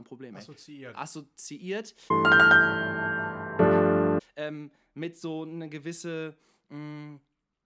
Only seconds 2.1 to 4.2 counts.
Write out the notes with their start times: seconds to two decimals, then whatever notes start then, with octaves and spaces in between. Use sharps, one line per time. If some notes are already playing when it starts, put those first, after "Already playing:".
Already playing: G2 E3 A3 C6
2.25 F6
2.32 G6
2.40 F6
2.51 G6
3.59 G2 F3 A3 D4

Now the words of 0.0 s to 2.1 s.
ein Problem. Ey. Assoziiert. Assoziiert